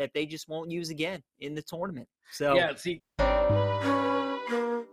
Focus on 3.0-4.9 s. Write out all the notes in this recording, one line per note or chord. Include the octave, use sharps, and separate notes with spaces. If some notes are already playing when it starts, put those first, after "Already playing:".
G#1 G3 C4 D4 D#4 C#5
G#2 B4
C#4
A#3 C7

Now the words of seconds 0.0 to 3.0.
that they just won't use again in the tournament. So yeah, see,